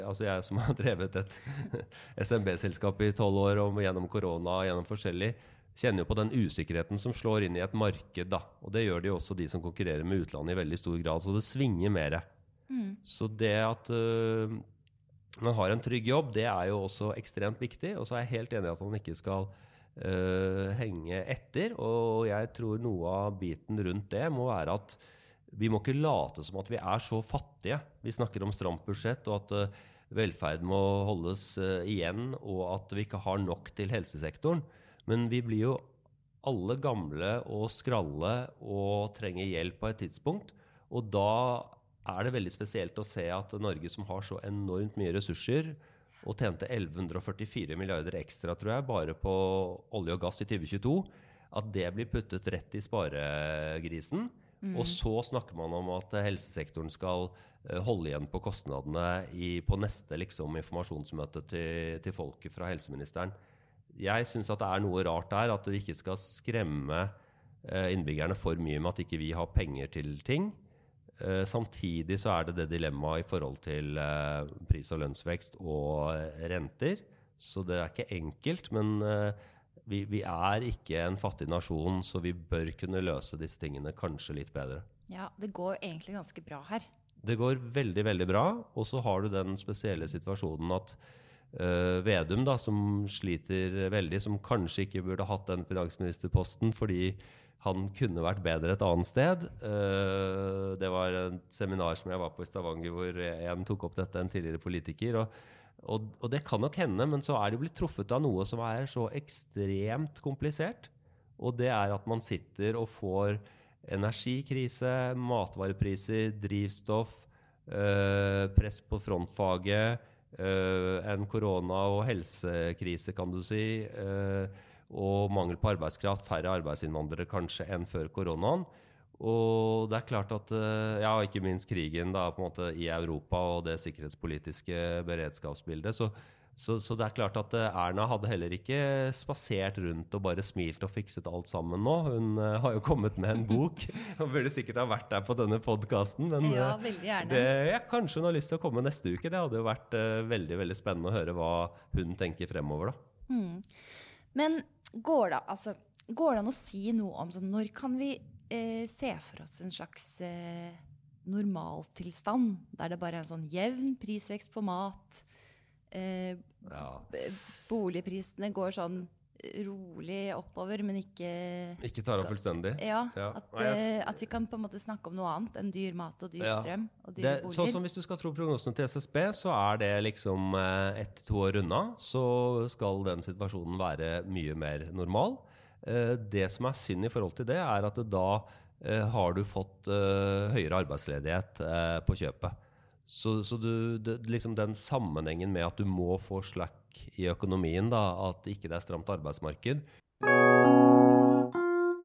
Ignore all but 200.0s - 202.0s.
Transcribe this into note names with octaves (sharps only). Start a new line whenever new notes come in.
B2 G#4 C#5
C#4
F4